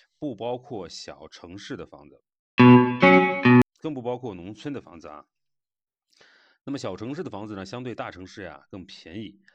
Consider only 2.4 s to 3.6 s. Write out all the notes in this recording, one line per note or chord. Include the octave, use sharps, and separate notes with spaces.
B2
F#3 C#4
B2